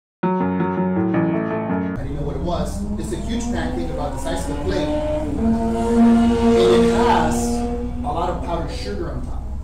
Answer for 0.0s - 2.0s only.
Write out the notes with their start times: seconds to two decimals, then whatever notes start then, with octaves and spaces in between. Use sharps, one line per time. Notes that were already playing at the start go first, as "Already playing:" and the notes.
0.23 F#3
0.40 F#2
0.60 F#3
0.77 F#3
0.96 A2
1.14 A1
1.33 A3
1.50 A3
1.70 F#2